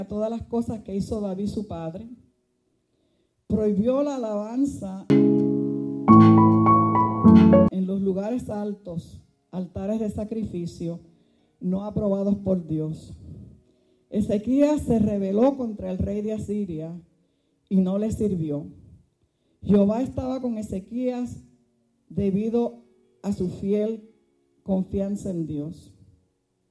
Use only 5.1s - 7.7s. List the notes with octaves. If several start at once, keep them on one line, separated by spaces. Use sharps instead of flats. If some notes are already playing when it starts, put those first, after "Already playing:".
Already playing: C#3 G#3 C#4 E4
A2 E3 A3 C#6
B5
C#6
B5
F#2 E3 A3
C#5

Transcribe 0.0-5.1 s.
a todas las cosas que hizo David su padre. Prohibió la alabanza